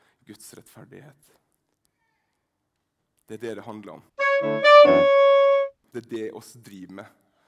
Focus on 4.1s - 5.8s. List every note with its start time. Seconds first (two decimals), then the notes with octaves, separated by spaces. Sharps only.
4.19 C#5
4.41 D3 A3 E4 C#5
4.63 D5
4.84 F#2 E3 B3 D4 C#5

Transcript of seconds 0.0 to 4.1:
Guds rettferdighet. Det er det det handler om.